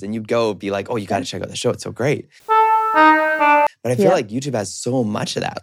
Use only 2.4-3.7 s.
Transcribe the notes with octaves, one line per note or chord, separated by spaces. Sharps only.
A4
D#4
D4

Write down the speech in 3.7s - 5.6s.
But I feel yeah. like YouTube has so much of that.